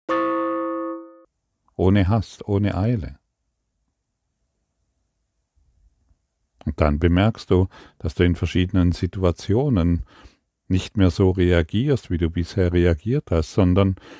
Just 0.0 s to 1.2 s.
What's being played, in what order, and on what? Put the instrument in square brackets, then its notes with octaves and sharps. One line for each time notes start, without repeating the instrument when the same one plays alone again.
[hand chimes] E4 C5 C#6 D#6 A6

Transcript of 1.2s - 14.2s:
ohne Hast, ohne Eile. Und dann bemerkst du, dass du in verschiedenen Situationen nicht mehr so reagierst, wie du bisher reagiert hast, sondern